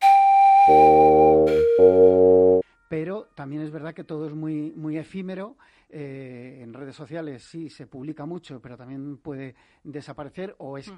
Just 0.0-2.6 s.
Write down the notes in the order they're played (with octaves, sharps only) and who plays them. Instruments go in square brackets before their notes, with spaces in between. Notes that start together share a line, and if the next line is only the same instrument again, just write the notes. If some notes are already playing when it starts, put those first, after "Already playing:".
[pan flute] G5
[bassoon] D#2
[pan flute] A#4
[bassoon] F#2